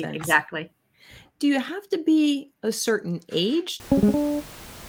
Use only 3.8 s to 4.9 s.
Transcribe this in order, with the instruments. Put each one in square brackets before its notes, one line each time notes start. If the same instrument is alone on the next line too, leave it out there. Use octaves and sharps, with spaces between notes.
[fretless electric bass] C#4
G3
G#3
C#4
D4